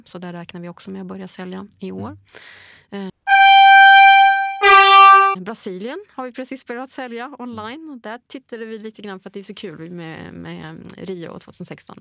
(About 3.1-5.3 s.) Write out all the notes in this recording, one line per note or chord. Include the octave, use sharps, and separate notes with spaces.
G5
G4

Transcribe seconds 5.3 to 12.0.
Eh, Brasilien har vi precis börjat sälja online. Där tittade vi lite grann för att det är så kul med, med Rio 2016,